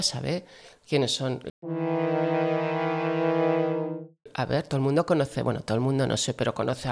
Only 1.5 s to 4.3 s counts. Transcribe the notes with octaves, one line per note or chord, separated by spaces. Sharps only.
D#3 E3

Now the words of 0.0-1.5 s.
sabe quiénes son.